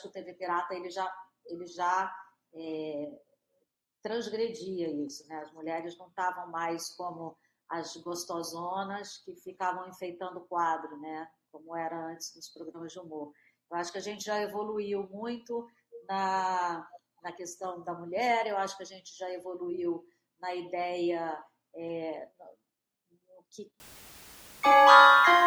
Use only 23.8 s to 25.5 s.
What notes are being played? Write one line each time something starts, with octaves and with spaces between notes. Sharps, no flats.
D4 C#5 G#5 D6 C#7
B5 C#6 D#6 F6 G6 A6
F4 F5 C6 G#6 A#6 C7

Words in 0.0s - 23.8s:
que o TV Pirata ele já, ele já é, transgredia isso, né? As mulheres não estavam mais como as gostosonas que ficavam enfeitando o quadro, né? Como era antes nos programas de humor. Eu acho que a gente já evoluiu muito na, na questão da mulher, eu acho que a gente já evoluiu na ideia é, que,